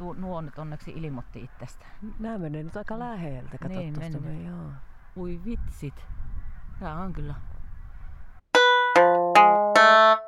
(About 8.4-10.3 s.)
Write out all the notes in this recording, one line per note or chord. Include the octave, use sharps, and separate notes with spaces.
B4
F3
G#3
A3